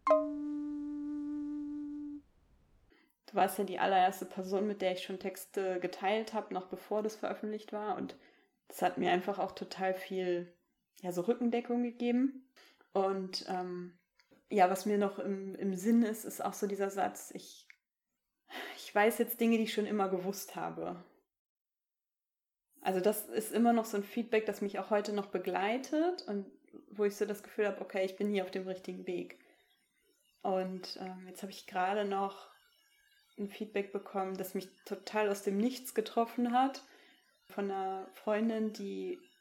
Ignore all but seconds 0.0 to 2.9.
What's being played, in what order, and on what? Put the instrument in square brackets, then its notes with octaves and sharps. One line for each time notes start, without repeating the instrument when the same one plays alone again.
[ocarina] D4 [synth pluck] D#5 C6